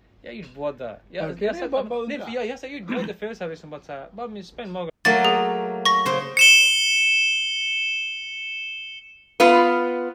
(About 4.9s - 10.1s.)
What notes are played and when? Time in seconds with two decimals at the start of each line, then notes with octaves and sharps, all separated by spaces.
5.05 F#3 A3 A#3 A6
5.25 G#4
5.85 C#6 A#6
6.05 C#3 C5
6.37 C#7 E7 G7
9.40 B3 F4 B4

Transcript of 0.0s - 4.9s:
Jag har gjort båda. Jag, Okej, jag, det är sagt- bara- bara nej, undra. för jag, jag, har gjort båda för jag vill liksom bara såhär, bara spänn magen